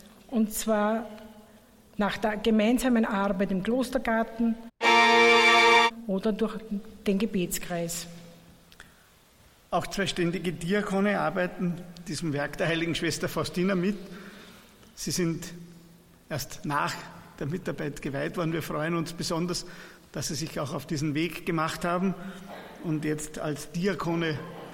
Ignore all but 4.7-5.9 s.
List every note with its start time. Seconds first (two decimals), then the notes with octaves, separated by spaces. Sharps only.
4.83 A#3 F4 A4 A#5 D6